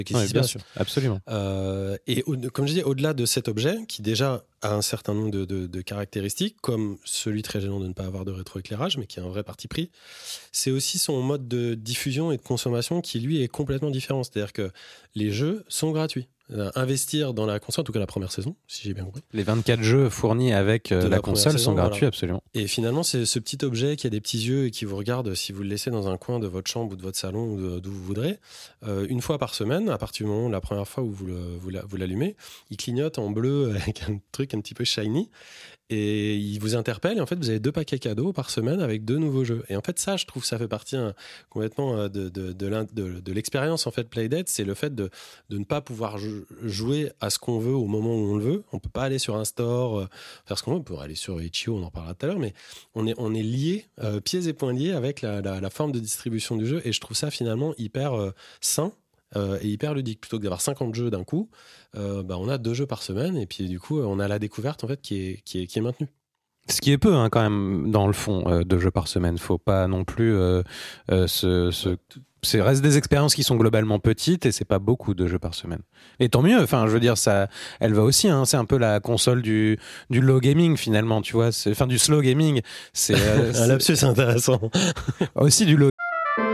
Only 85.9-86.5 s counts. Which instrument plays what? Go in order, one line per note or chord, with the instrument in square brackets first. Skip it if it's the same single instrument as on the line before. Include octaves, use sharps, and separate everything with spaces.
[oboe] F5
E5
D5
[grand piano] A3 [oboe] C5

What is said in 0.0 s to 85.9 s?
qu'est-ce qui se passe absolument. Et au- comme je dis, au-delà de cet objet, qui déjà a un certain nombre de, de- caractéristiques, comme celui très gênant de ne pas avoir de rétroéclairage, mais qui est un vrai parti pris, c'est aussi son mode de diffusion et de consommation qui, lui, est complètement différent. C'est-à-dire que les jeux sont gratuits. Euh, Investir dans la console, en tout cas la première saison, si j'ai bien compris. Les 24 jeux fournis avec euh, la, console saison, sont gratuits, voilà. absolument. Et finalement, c'est ce petit objet qui a des petits yeux et qui vous regarde si vous le laissez dans un coin de votre chambre ou de votre salon ou d'où vous voudrez, euh, une fois par semaine, à partir du moment où la première fois où vous l'allumez, il clignote en bleu avec un truc un petit peu shiny et il vous interpelle. Et en fait, vous avez deux paquets cadeaux par semaine avec deux nouveaux jeux. Et en fait, ça, je trouve, ça fait partie hein, complètement euh, de, de, l'expérience en fait Playdead. C'est le fait de, ne pas pouvoir jou- jouer à ce qu'on veut au moment où on le veut. On peut pas aller sur un store euh, faire ce qu'on veut. On peut aller sur Itch.io, on en parlera tout à l'heure, mais on est, on est lié, euh, pieds et poings liés avec la forme de distribution du jeu. Et je trouve ça finalement hyper euh, sain. Euh, et hyper ludique. Plutôt que d'avoir 50 jeux d'un coup euh, bah, on a deux jeux par semaine. Et puis du coup on a la découverte en fait qui est, qui est, qui est maintenue. Ce qui est peu, hein, quand même, dans le fond, euh, de jeux par semaine. Faut pas non plus euh, euh, se, se c'est reste des expériences qui sont globalement petites et c'est pas beaucoup de jeux par semaine. Et tant mieux. Enfin, je veux dire, ça, elle va aussi. Hein, c'est un peu la console du du low gaming finalement, tu vois. C'est, enfin, du slow gaming. C'est, euh, un c'est lapsus intéressant aussi du low